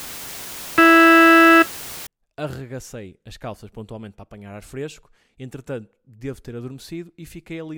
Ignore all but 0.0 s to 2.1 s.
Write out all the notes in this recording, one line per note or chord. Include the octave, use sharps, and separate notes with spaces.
E4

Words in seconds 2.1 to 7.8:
arregacei as calças pontualmente para apanhar ar fresco, entretanto, devo ter adormecido e fiquei ali